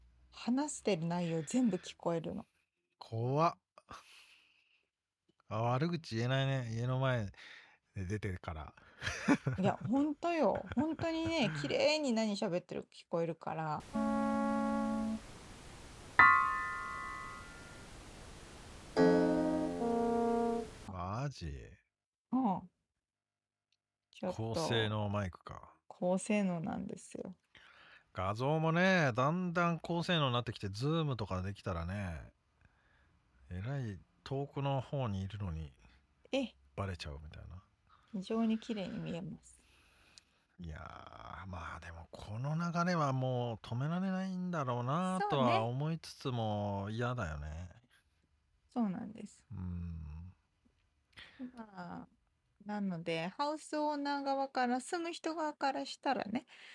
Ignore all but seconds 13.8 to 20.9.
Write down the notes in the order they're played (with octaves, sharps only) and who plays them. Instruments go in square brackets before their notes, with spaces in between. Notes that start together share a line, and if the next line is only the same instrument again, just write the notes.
[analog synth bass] A3 [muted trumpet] C#4
[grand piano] C6 C#6 D#6 F6 A6 B6
[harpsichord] F2 [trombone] D#4
[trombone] A#3